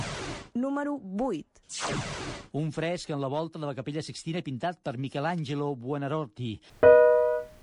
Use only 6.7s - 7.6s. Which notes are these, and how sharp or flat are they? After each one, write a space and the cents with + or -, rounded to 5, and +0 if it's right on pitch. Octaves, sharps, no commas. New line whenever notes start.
B4 -25 D#5 -15